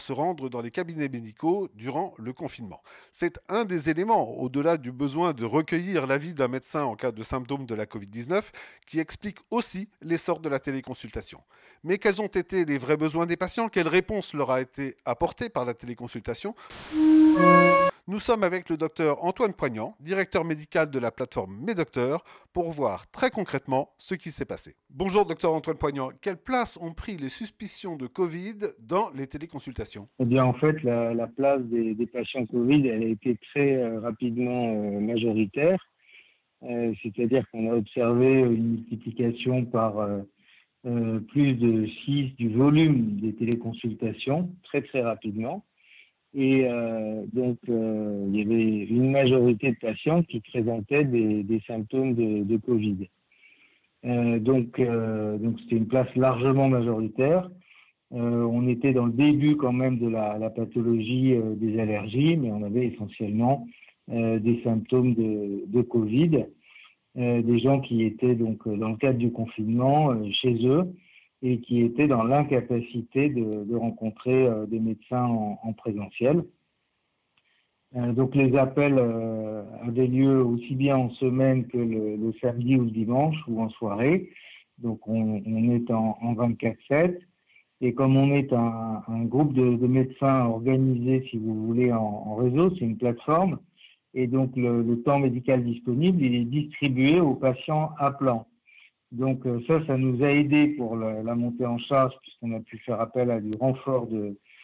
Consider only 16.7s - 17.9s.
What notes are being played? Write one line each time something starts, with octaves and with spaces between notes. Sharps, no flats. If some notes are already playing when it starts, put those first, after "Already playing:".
D#4
F3 C#5